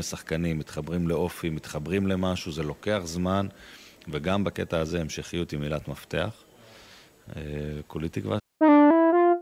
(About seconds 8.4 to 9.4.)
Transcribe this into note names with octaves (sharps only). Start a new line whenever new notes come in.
D#4
D4
E4
F4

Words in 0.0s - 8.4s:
לשחקנים, מתחברים לאופי, מתחברים למשהו, זה לוקח זמן, וגם בקטע הזה המשכיות היא מילת מפתח. אה, כולי תקווה